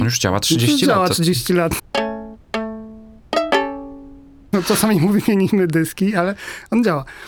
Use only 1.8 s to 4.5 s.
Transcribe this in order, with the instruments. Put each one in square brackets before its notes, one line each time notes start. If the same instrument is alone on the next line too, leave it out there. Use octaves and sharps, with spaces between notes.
[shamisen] A3 C#4
A3
D#4 E5
C#4 G4 A4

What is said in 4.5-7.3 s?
No, czasami mówimy, wymienimy dyski, ale on działa.